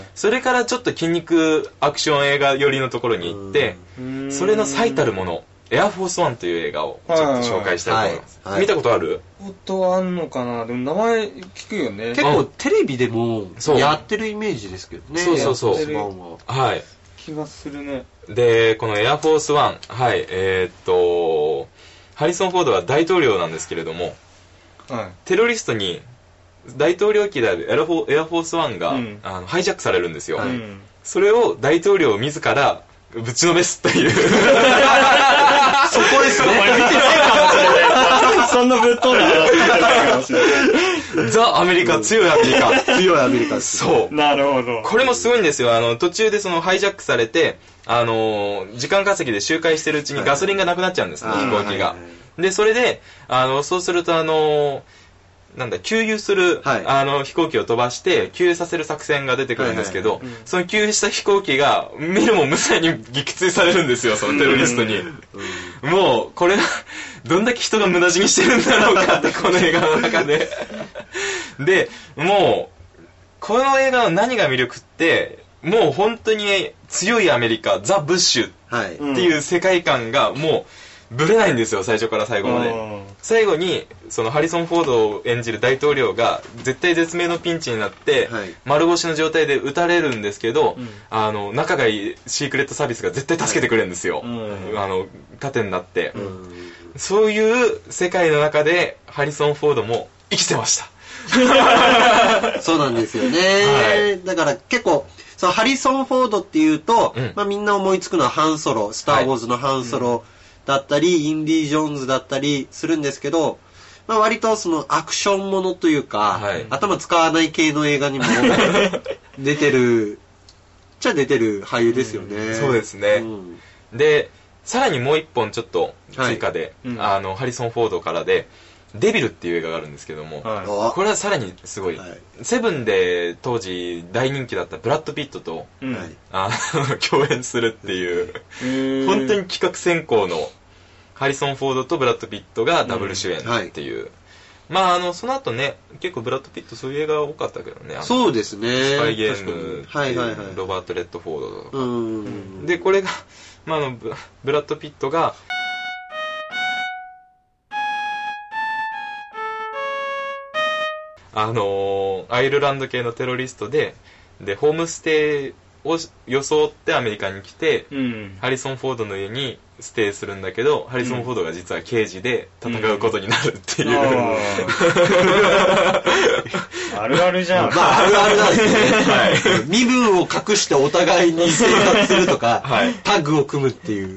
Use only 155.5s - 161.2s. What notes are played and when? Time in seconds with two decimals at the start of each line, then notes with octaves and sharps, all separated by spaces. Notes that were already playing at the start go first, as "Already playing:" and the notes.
Already playing: F#5
156.12 D#5
156.52 F#5
157.73 G#5
158.53 A5
158.93 G#5
159.34 A4
159.75 C#5
160.55 D#5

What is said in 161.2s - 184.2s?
あのーアイルランド系のテロリストで、で、ホームステイを装ってアメリカに来て、うん。ハリソン・フォードの家にステイするんだけど、ハリソン・フォードが実は刑事で戦うことになるっていう。あ るあるじゃん。まあ、あるあるなんですよね。はい身分を隠してお互いに生活するとか、はいタッグを組むっていう。